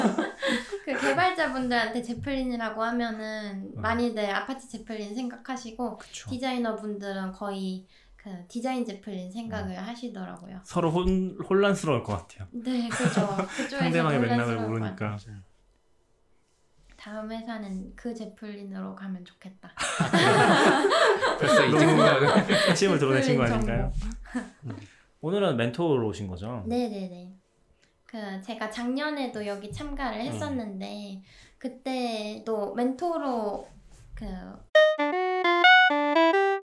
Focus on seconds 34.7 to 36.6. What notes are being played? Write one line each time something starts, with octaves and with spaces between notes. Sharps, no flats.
D#5
D4
F#4
F4
F#5
D4
E4
G4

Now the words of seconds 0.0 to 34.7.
그 개발자분들한테 제플린이라고 하면은 음. 많이들 아파치 제플린 생각하시고 그쵸. 디자이너 분들은 거의 그 디자인 제플린 생각을 음. 하시더라고요. 서로 혼, 혼란스러울 것 같아요. 네, 그죠. 상대방의 맥락을 모르니까. 다음 회사는 그 제플린으로 가면 좋겠다. 아, 벌써 이 정도면 핵심을 드러내신 거. 아닌가요? 오늘은 멘토로 오신 거죠? 네네네. 그 제가 작년에도 여기 참가를 했었는데 그때도 멘토로 그